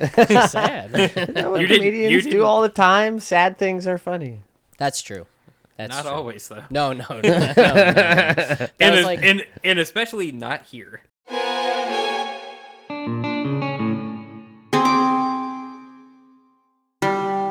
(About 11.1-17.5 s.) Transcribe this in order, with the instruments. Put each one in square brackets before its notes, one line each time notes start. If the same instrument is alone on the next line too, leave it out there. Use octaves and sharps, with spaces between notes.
[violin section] B3 F4 A#4 C5 F#5 G#5
A#3 G4 A4 C#5 G#5
[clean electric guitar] D4
A#2
D4
C#3
C#4
A2
[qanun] C4 G#4
D6
G3